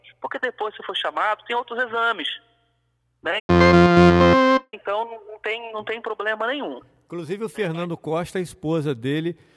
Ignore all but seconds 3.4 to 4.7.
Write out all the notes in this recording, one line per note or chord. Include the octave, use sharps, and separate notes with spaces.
F2
C5
F3
F2
C4